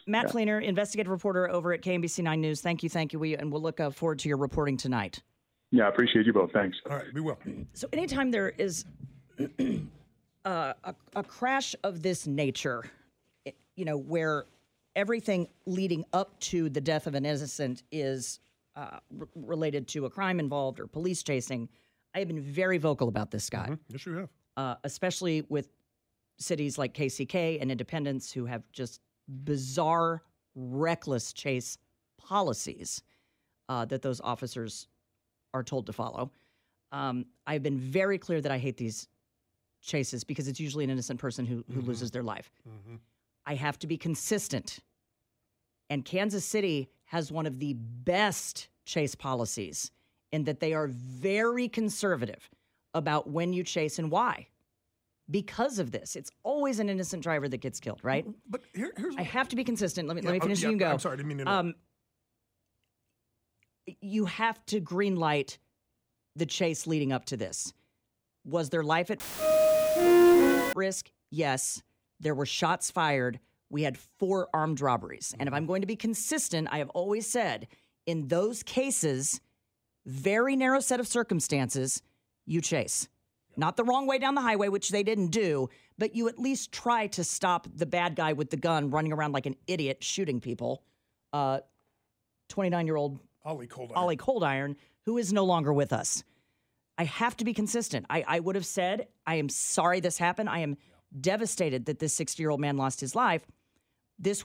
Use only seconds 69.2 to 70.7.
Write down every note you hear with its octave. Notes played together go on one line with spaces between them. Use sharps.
D#5
F4 A#4
C#4 B4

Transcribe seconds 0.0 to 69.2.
Matt yeah. Flener, investigative reporter over at KMBC Nine News. Thank you, thank you, we, and we'll look uh, forward to your reporting tonight. Yeah, I appreciate you both. Thanks. All right, we will. So, anytime there is uh, a, a crash of this nature, you know, where everything leading up to the death of an innocent is uh, r- related to a crime involved or police chasing. I have been very vocal about this, Scott. Mm-hmm. Yes, you have. Uh, especially with cities like KCK and Independence who have just bizarre reckless chase policies uh, that those officers are told to follow. Um, I've been very clear that I hate these chases because it's usually an innocent person who, who loses their life. I have to be consistent. And Kansas City has one of the best chase policies in that they are very conservative about when you chase and why. Because of this, it's always an innocent driver that gets killed, right? But here, here's I have to be consistent. Let me let Yeah, me oh, finish. yeah, you can go. I'm sorry, I didn't mean to. Um, you have to green light the chase leading up to this. Was there life at